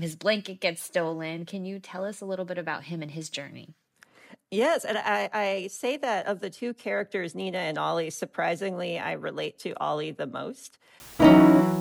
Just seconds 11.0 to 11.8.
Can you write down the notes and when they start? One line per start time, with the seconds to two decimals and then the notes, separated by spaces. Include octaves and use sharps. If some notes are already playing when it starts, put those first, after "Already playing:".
11.20 E3 F#3 C#4 D#4 E4